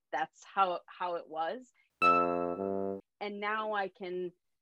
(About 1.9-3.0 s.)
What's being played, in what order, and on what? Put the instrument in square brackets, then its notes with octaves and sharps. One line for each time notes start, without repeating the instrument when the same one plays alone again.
[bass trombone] F2 [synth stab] E6
[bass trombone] G2